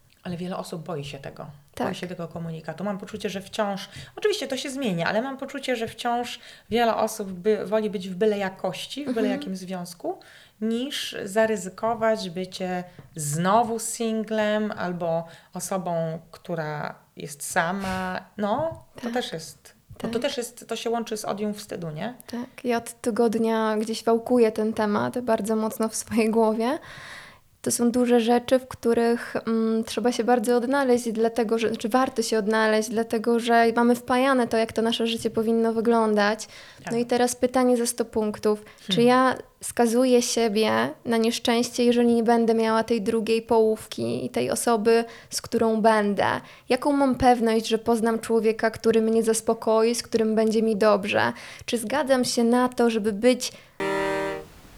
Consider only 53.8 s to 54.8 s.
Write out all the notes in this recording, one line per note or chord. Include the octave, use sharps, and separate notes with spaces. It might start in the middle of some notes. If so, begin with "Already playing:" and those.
Already playing: D#3 G3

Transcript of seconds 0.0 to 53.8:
Ale wiele osób boi się tego. Tak. Boi się tego komunikatu. Mam poczucie, że wciąż, oczywiście to się zmienia, ale mam poczucie, że wciąż wiele osób by, woli być w byle jakości, w byle Mhm. jakim związku, niż zaryzykować bycie znowu singlem albo osobą, która jest sama. No, to Tak. też jest. Bo to Tak. też jest, to się łączy z odium wstydu, nie? Tak, ja od tygodnia gdzieś wałkuję ten temat bardzo mocno w swojej głowie. To są duże rzeczy, w których mm, trzeba się bardzo odnaleźć, dlatego że, czy warto się odnaleźć, dlatego że mamy wpajane to, jak to nasze życie powinno wyglądać. Tak. No i teraz pytanie za 100 punktów. Czy ja skazuję siebie na nieszczęście, jeżeli nie będę miała tej drugiej połówki i tej osoby, z którą będę? Jaką mam pewność, że poznam człowieka, który mnie zaspokoi, z którym będzie mi dobrze? Czy zgadzam się na to, żeby być